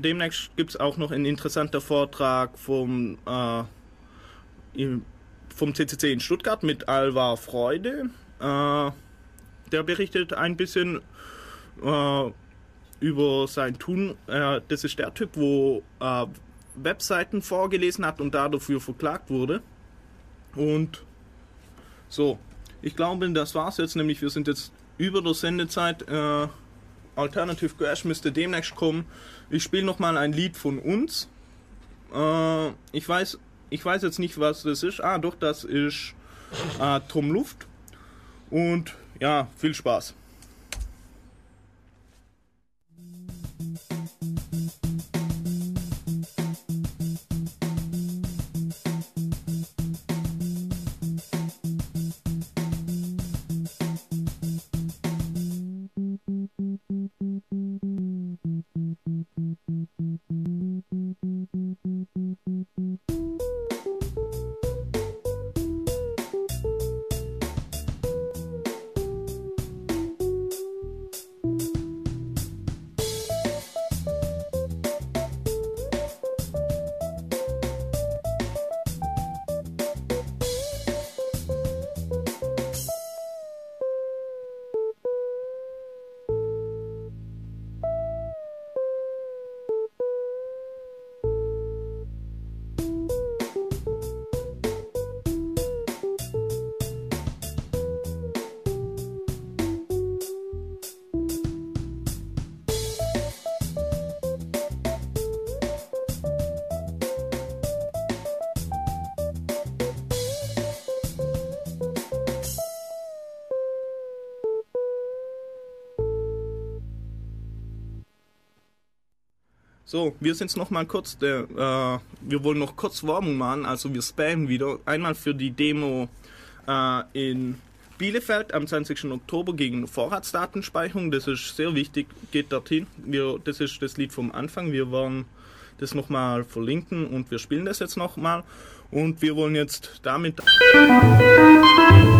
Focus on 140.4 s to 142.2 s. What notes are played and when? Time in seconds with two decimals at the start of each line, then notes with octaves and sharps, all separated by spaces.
140.47 G6
140.61 B4
140.74 D4
140.89 B3
141.02 A2
141.20 B4
141.38 D#4
141.63 C6
141.78 E4
141.90 G2
142.03 A2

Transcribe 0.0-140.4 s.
demnächst gibt's auch noch ein interessanter Vortrag vom, äh, im, vom CCC in Stuttgart mit Alvar Freude. Äh, der berichtet ein bisschen äh, über sein Tun. Äh, das ist der Typ, wo äh, Webseiten vorgelesen hat und dafür verklagt wurde. Und so, ich glaube, das war's jetzt. Nämlich, wir sind jetzt über der Sendezeit. Äh, Alternative Crash müsste demnächst kommen. Ich spiele noch mal ein Lied von uns. Äh, ich weiß, ich weiß jetzt nicht, was das ist. Ah, doch, das ist äh, Tom Luft. Und ja, viel Spaß. So, wir sind noch mal kurz, der, äh, wir wollen noch kurz Werbung machen, also wir spammen wieder. Einmal für die Demo äh, in Bielefeld am 20. Oktober gegen Vorratsdatenspeicherung. Das ist sehr wichtig, geht dorthin. Wir, das ist das Lied vom Anfang. Wir wollen das nochmal verlinken und wir spielen das jetzt nochmal. Und wir wollen jetzt damit